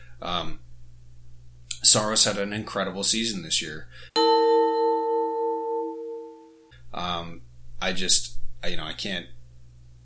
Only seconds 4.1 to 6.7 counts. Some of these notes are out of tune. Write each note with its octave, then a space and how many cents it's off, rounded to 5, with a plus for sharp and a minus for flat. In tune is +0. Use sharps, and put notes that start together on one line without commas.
E4 -25 A#4 -20 A5 +10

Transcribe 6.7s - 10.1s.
Um, I just, I, you know, I can't.